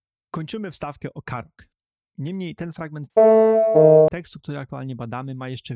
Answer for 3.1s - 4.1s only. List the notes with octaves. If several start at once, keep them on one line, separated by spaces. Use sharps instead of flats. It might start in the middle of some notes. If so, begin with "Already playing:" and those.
A3
D#3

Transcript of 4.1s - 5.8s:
tekstu, który aktualnie badamy, ma jeszcze